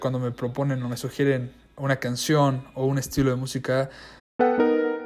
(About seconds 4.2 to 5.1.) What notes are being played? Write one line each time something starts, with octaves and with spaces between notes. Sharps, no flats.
B3 A4 B4 F#5 G5
B3 D#4 A#4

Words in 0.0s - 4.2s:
cuando me proponen o me sugieren una canción o un estilo de música,